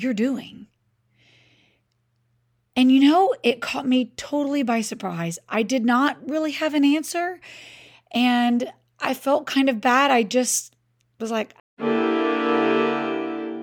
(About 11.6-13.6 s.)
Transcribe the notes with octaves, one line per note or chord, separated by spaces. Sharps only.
D3 A#3 E4 G4 A#4